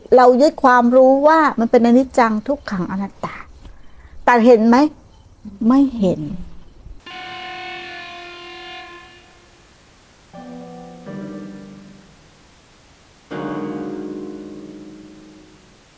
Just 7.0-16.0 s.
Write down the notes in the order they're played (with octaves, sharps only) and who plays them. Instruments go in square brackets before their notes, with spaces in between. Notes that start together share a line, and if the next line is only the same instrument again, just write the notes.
[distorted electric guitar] F4 F#5
[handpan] F3 B3 [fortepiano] D5 G5
[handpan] D3 D#3 [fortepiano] G3 D5
[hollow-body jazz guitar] D3 D#3 F#3 G#3 A#3